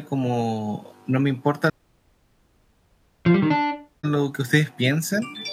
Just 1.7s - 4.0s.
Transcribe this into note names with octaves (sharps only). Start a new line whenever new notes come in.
F3
G3
D#3
D4